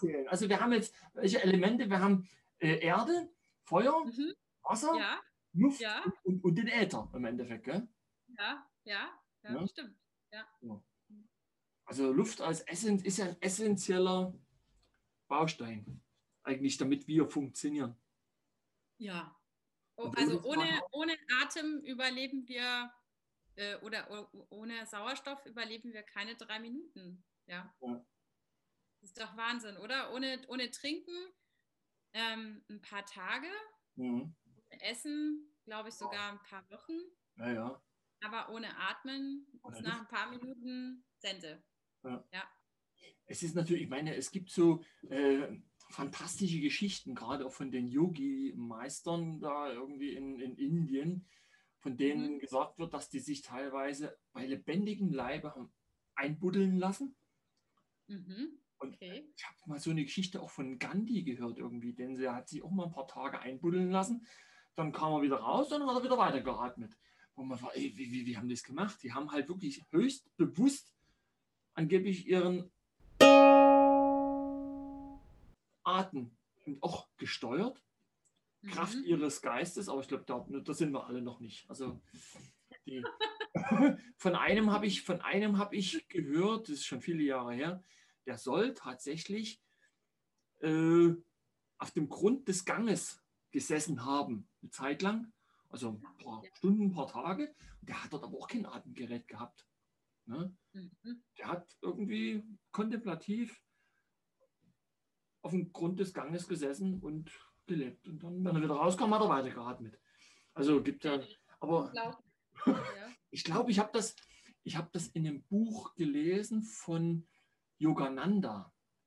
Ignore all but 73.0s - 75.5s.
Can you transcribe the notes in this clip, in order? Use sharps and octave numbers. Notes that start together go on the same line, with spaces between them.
C#4 D#5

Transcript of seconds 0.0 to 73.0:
zählen. Also wir haben jetzt, welche Elemente? Wir haben äh, Erde, Feuer, mhm. Wasser, ja. Luft ja. Und, und, den Äther im Endeffekt, gell? Ja, ja, ja, stimmt. Also Luft als Essenz ist ja ein essentieller Baustein, eigentlich, damit wir funktionieren. Ja. Oh, also ohne, ohne Atem überleben wir äh, oder ohne Sauerstoff überleben wir keine drei Minuten. Ja. ja. Das ist doch Wahnsinn, oder? Ohne, ohne Trinken ähm, ein paar Tage, mhm. Essen, glaube ich, sogar ein paar Wochen. Ja, ja. Aber ohne Atmen ohne nach ein paar Minuten Sense. Ja. ja. Es ist natürlich, ich meine, es gibt so äh, fantastische Geschichten, gerade auch von den Yogi-Meistern da irgendwie in, in Indien, von denen mhm. gesagt wird, dass die sich teilweise bei lebendigem Leibe haben einbuddeln lassen. Mhm. Okay. ich habe mal so eine Geschichte auch von Gandhi gehört irgendwie, denn sie hat sich auch mal ein paar Tage einbuddeln lassen. Dann kam er wieder raus und dann hat er wieder weitergeatmet. Wo man war, ey, wie, wie, wie haben die das gemacht? Die haben halt wirklich höchst bewusst angeblich ihren